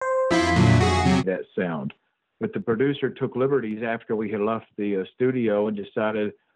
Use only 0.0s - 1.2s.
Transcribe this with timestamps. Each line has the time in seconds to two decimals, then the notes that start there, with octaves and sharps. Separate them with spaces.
0.01 C5
0.30 F2 F3 E4 F4 E5 B6
0.56 A#2 D3 F#3
0.81 F#4 G#4
1.05 C3 F#3